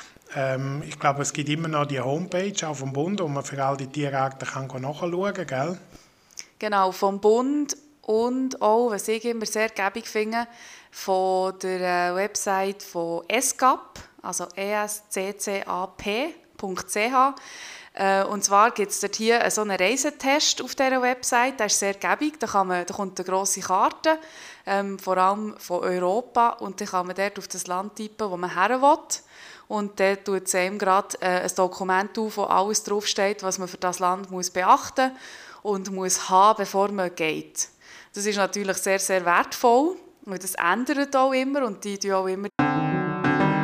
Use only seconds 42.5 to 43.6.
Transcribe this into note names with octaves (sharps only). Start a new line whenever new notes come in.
D3 C4
D#3
F#3
F#4
D3 C4
D#3 G3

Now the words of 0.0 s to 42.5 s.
Ähm, ich glaube, es gibt immer noch die Homepage auch vom Bund, wo man für all die Tierarten kann nachschauen kann, Genau, vom Bund und auch, was ich immer sehr gäbig finde, von der äh, Website von ESCAP, also esccap.ch. Äh, und zwar gibt es dort hier so einen Reisetest auf dieser Website, der ist sehr gäbig, da, kann man, da kommt eine grosse Karte, ähm, vor allem von Europa, und dann kann man dort auf das Land tippen, wo man her will. Und dann tut es einem gerade äh, ein Dokument auf, wo alles draufsteht, was man für das Land muss beachten und muss haben, bevor man geht. Das ist natürlich sehr, sehr wertvoll, weil das ändert auch immer und die auch immer